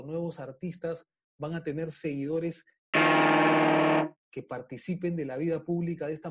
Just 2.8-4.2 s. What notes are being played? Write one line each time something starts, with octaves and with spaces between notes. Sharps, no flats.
D#3 F3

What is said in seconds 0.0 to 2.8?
nuevos artistas van a tener seguidores